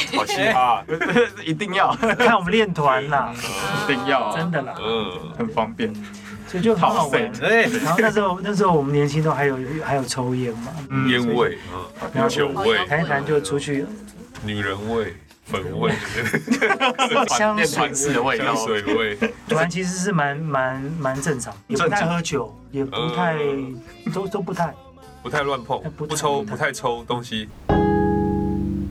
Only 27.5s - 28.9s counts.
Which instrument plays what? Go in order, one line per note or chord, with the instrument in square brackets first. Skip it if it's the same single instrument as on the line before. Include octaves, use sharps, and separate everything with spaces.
[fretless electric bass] D2 G2 E3 [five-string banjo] G#4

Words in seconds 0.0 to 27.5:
好奇葩，一定要。看我们练团啦，一定要，真的啦，嗯，很方便，所以就很好玩。对，然后那时候那时候我们年轻都还有还有抽烟嘛，烟味，然后酒味，谈一谈就出去，女人味。粉味，香水的味。道，香水味。团其实是蛮蛮蛮正常，也不太喝酒，也不太都都不太。不太乱碰，不抽不太抽东西。